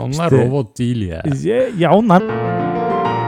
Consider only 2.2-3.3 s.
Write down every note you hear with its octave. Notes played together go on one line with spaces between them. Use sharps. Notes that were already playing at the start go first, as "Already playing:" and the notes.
Already playing: A3
A#2
F3
D3
A#3
G3 C6
A#2 A#5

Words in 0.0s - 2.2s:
onlar işte- robot değil ya. ya, onlar